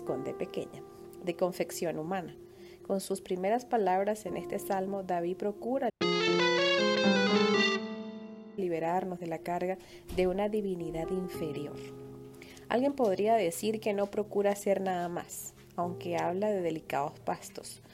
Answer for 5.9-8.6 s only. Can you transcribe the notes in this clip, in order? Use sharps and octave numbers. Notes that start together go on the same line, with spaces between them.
F3 G#4
A4
F3
B4
C#5
G#3 C5
C5
G3
B4
G#3 G#4
A4
A3 G4